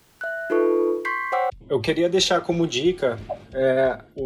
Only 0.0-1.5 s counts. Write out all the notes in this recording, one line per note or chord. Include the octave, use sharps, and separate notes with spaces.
E5 F#6
D#4 F4 A4 B4 C#6
C6 C#6 G6 B6 C7
C5 C#5 F#5 G5 D6 E6